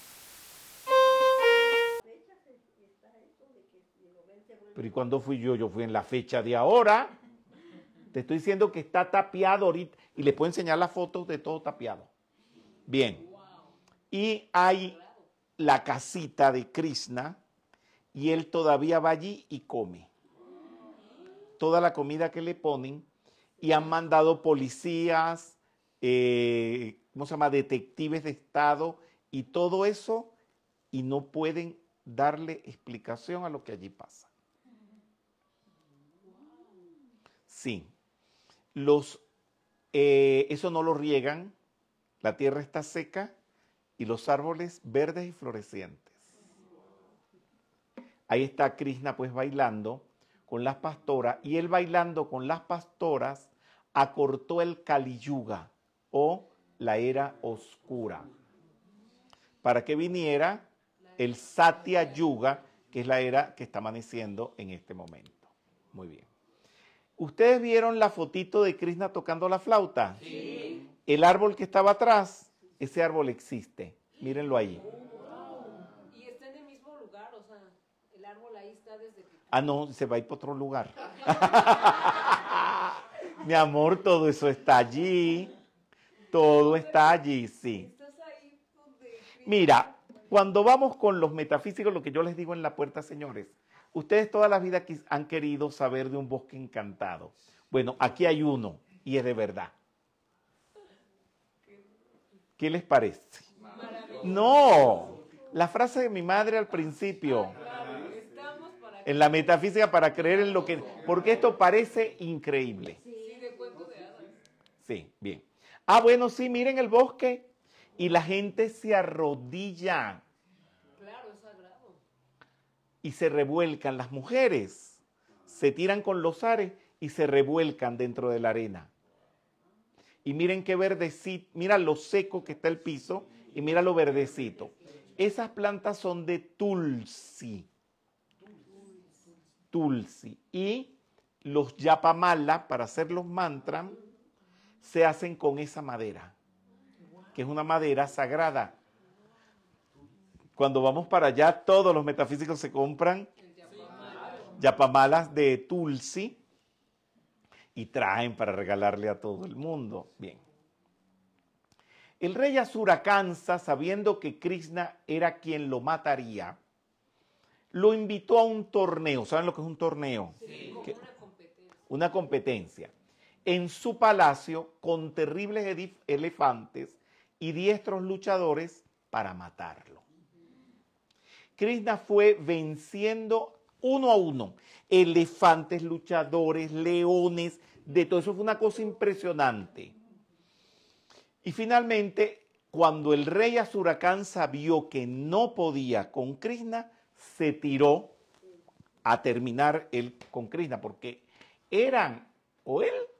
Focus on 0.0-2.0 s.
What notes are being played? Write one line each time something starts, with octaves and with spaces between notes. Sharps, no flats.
C5
A#4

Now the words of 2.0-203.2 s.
fecha se- está eso de que si lo ven se vuelve Pero ¿y cuándo fui yo? Yo fui en la fecha de ahora. Te estoy diciendo que está tapiado ahorita y les puedo enseñar las fotos de todo tapiado. Bien. Y hay la casita de Krishna y él todavía va allí y come. Toda la comida que le ponen y han mandado policías, eh, ¿cómo se llama? Detectives de Estado y todo eso y no pueden darle explicación a lo que allí pasa. Sí. Los, eh, eso no lo riegan, la tierra está seca y los árboles verdes y florecientes. Ahí está Krishna pues bailando con las pastoras y él bailando con las pastoras acortó el Kali Yuga o la era oscura para que viniera el Satya Yuga, que es la era que está amaneciendo en este momento. Muy bien. ¿Ustedes vieron la fotito de Krishna tocando la flauta? Sí. El árbol que estaba atrás, ese árbol existe. Mírenlo ahí. Y está en el mismo lugar, o sea, el árbol ahí está desde que... Ah, no, se va a ir para otro lugar. Mi amor, todo eso está allí. Todo está allí, sí. Estás ahí donde... Mira, cuando vamos con los metafísicos, lo que yo les digo en la puerta, señores, ustedes toda la vida han querido saber de un bosque encantado. Bueno, aquí hay uno y es de verdad. ¿Qué les parece? No, la frase de mi madre al principio, en la metafísica para creer en lo que... Porque esto parece increíble. Sí, bien. Ah, bueno, sí, miren el bosque y la gente se arrodilla. Y se revuelcan las mujeres, se tiran con los ares y se revuelcan dentro de la arena. Y miren qué verdecito, mira lo seco que está el piso y mira lo verdecito. Esas plantas son de tulsi. Tulsi. Y los yapamala, para hacer los mantras, se hacen con esa madera, que es una madera sagrada. Cuando vamos para allá, todos los metafísicos se compran yapamalas de Tulsi y traen para regalarle a todo el mundo. Bien. El rey Asura Kansa, sabiendo que Krishna era quien lo mataría, lo invitó a un torneo. ¿Saben lo que es un torneo? Como Que- una competencia. una competencia en su palacio con terribles elefantes y diestros luchadores para matarlo. Krishna fue venciendo uno a uno, elefantes, luchadores, leones, de todo eso fue una cosa impresionante. Y finalmente, cuando el rey Asurakansa vio que no podía con Krishna, se tiró a terminar él con Krishna, porque eran o él